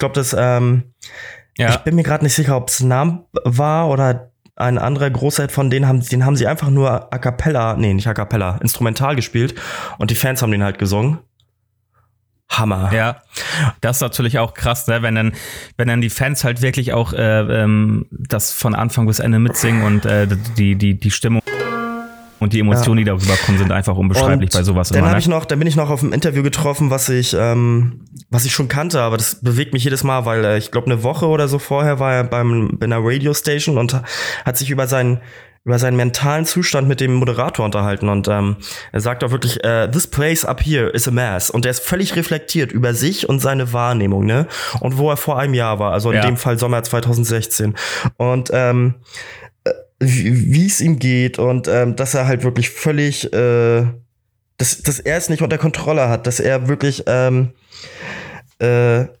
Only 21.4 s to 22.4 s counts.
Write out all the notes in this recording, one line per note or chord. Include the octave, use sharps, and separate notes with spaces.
G#4
B4
A#3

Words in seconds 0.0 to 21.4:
glaube, das, ähm, ja. Ich bin mir gerade nicht sicher, ob es Nam war oder ein anderer Großteil von denen haben, den haben sie einfach nur a cappella, nee, nicht a cappella, instrumental gespielt und die Fans haben den halt gesungen. Hammer. Ja, das ist natürlich auch krass, ne? wenn dann, wenn dann die Fans halt wirklich auch äh, ähm, das von Anfang bis Ende mitsingen und äh, die die die Stimme